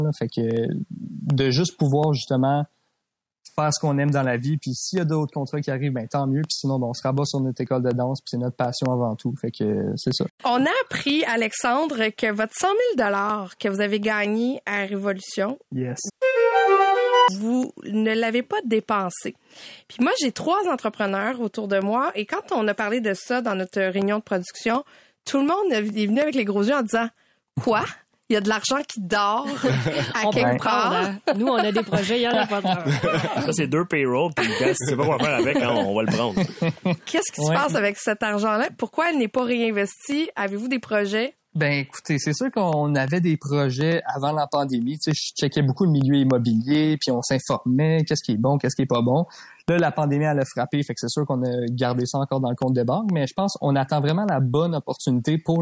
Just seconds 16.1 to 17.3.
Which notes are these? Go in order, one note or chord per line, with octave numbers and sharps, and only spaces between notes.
C5
A#4
G5
G4
G5
B4
B5